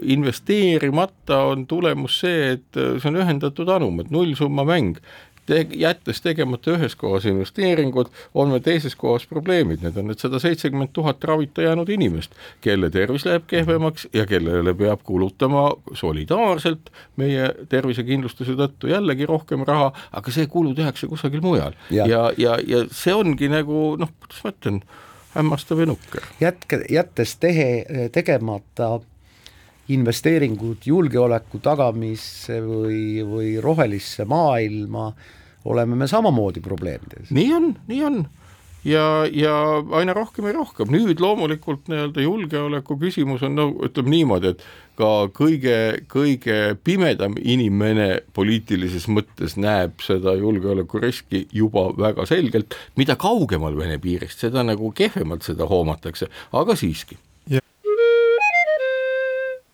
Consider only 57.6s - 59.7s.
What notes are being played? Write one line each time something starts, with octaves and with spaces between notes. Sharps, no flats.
G#4
A#4
G#5
F5
D#5
C5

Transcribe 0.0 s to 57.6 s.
investeerimata on tulemus see, et äh, see on ühendatud anum, et nullsumma mäng te-, jättes tegemata ühes kohas investeeringud, on meil teises kohas probleemid, need on need sada seitsekümmend tuhat ravita jäänud inimest, kelle tervis läheb kehvemaks ja kellele peab kulutama solidaarselt meie tervisekindlustuse tõttu jällegi rohkem raha, aga see kulu tehakse kusagil mujal. ja, ja, ja, ja see ongi nagu noh, kuidas ma ütlen, hämmastav ja nukker. jätke, jättes tehe, tegemata investeeringud julgeoleku tagamisse või, või rohelisse maailma, oleme me samamoodi probleemides. nii on, nii on. Ja, ja aina rohkem ja rohkem, nüüd loomulikult nii-öelda julgeoleku küsimus on no ütleme niimoodi, et ka kõige, kõige pimedam inimene poliitilises mõttes näeb seda julgeolekuriski juba väga selgelt, mida kaugemal Vene piirist, seda nagu kehvemalt seda hoomatakse, aga siiski.